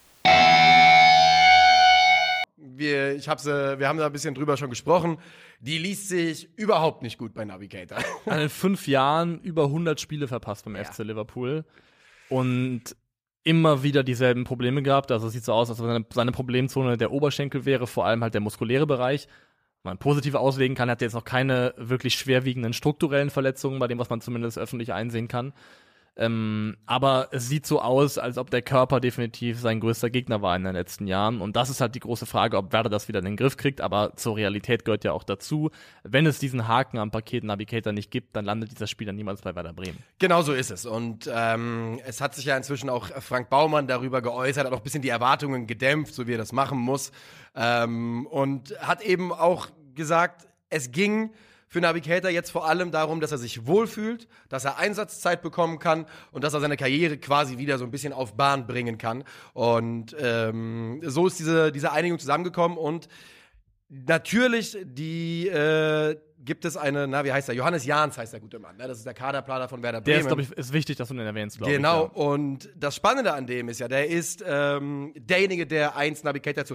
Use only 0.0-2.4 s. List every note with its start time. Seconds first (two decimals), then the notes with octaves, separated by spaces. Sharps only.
0.26 E5 F#5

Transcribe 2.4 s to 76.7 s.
Wir, ich hab's, äh, wir haben da ein bisschen drüber schon gesprochen. Die liest sich überhaupt nicht gut bei Navigator. In fünf Jahren über 100 Spiele verpasst beim FC Liverpool und immer wieder dieselben Probleme gehabt. Also es sieht so aus, als wenn seine, Problemzone der Oberschenkel wäre, vor allem halt der muskuläre Bereich. Man positiv auslegen kann, hat jetzt noch keine wirklich schwerwiegenden strukturellen Verletzungen, bei dem, was man zumindest öffentlich einsehen kann. Ähm, aber es sieht so aus, als ob der Körper definitiv sein größter Gegner war in den letzten Jahren. Und das ist halt die große Frage, ob Werder das wieder in den Griff kriegt. Aber zur Realität gehört ja auch dazu, wenn es diesen Haken am Paket Navigator nicht gibt, dann landet dieser Spieler niemals bei Werder Bremen. Genau so ist es. Und ähm, es hat sich ja inzwischen auch Frank Baumann darüber geäußert, hat auch ein bisschen die Erwartungen gedämpft, so wie er das machen muss. Ähm, und hat eben auch gesagt, es ging für Navigator jetzt vor allem darum, dass er sich wohlfühlt, dass er Einsatzzeit bekommen kann und dass er seine Karriere quasi wieder so ein bisschen auf Bahn bringen kann. Und ähm, so ist diese, diese Einigung zusammengekommen und Natürlich, die äh, gibt es eine, na, wie heißt er? Johannes Jahns heißt der gute Mann. Ne? Das ist der Kaderplaner von Werder Der Bremen. ist, glaube ich, ist wichtig, dass du den erwähnst, glaube Genau, ich. Ja. und das Spannende an dem ist ja, der ist ähm, derjenige, der eins Navigator zu